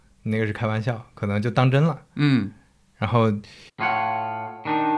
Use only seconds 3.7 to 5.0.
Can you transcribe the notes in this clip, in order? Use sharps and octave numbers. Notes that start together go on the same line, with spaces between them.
A2 F4 C#5 F#5
D#3 D4 D#4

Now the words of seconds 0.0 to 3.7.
你那个是开玩笑，可能就当真了，嗯。然后